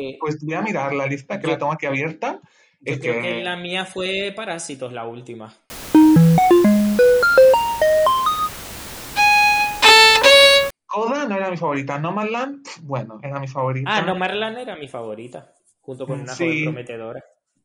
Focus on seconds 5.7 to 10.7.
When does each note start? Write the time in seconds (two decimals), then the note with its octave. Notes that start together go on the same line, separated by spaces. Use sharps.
5.95 D#4
6.16 E3
6.38 F#5
6.51 F4
6.64 G#3
6.99 B4
7.23 F6
7.38 C5
7.54 A#5
7.82 D#5
8.06 C6
8.26 D#6
9.16 G#5
9.82 A4
10.23 C#5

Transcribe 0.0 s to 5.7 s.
Eh, Pues voy a mirar la lista que yo- la tengo aquí abierta. Yo Es creo que que la mía fue Parásitos, la última.